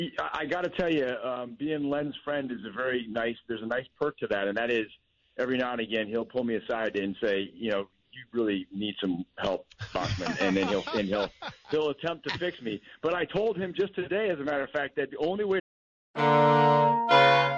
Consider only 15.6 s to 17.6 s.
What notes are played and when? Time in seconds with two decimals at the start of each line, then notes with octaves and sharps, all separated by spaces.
16.17 D3 A#3
17.09 C#3 F4 B4 F5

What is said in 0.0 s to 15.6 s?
I got to tell you, um, being Len's friend is a very nice. There's a nice perk to that, and that is every now and again he'll pull me aside and say, you know, you really need some help, Bachman, and then he'll and he'll he'll attempt to fix me. But I told him just today, as a matter of fact, that the only way